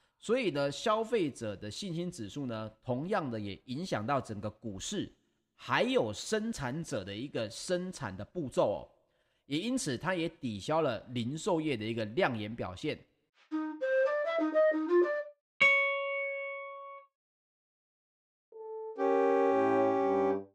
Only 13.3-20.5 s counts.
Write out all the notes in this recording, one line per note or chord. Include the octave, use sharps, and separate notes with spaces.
D#4
C5
D5
E5
D#4
D#5
D#4
F4
D5
C#5
A4
C#4 G4 A#4
A2
G2